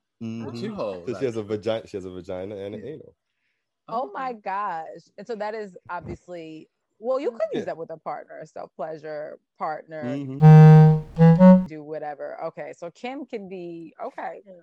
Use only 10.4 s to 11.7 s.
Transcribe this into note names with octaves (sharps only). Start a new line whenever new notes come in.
D#3
E3
F#3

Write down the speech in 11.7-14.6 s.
do whatever. Okay, so Kim can be okay.